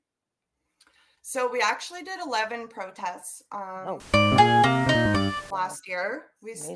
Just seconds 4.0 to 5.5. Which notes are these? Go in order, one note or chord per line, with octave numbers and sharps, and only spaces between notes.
G#2 D5
C3
A#2 G#4
C3 A#3
C3 D#4
A#2
G#2
G2 D5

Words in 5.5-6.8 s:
last year. We Amazing.